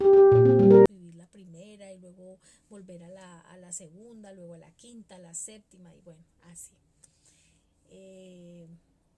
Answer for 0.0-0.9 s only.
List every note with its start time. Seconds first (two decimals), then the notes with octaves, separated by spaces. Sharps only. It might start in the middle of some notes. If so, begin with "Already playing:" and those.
0.01 G4
0.13 G4
0.32 A#2
0.45 C4
0.59 G3
0.71 A#4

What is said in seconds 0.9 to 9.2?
vivir la primera y luego volver a la, a la segunda, luego a la quinta, a la séptima y bueno, así. Eh,